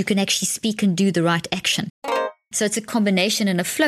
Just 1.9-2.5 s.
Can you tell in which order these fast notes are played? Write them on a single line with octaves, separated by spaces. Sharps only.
C#4 A#3 C5 G#3